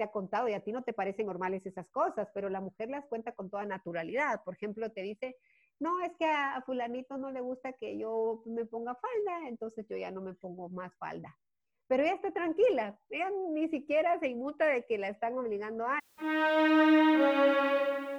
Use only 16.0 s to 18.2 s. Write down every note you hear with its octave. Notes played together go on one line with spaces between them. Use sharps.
D#4
C#4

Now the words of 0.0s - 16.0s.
ha contado y a ti no te parecen normales esas cosas, pero la mujer las cuenta con toda naturalidad. Por ejemplo, te dice, no, es que a, fulanito no le gusta que yo me ponga falda, entonces yo ya no me pongo más falda. Pero ella está tranquila, ella ni siquiera se inmuta de que la están obligando a